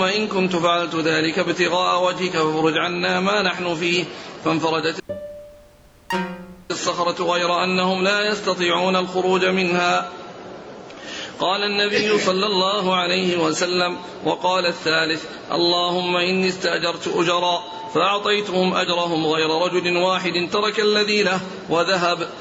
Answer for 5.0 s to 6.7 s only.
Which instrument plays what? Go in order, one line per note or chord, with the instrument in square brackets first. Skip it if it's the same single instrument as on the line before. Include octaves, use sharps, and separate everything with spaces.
[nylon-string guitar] D5
[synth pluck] F3 F#3 A#5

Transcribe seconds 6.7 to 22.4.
الصخرة غير أنهم لا يستطيعون الخروج منها. قال النبي صلى الله عليه وسلم وقال الثالث اللهم إني استأجرت أجرا فأعطيتهم أجرهم غير رجل واحد ترك الذي له وذهب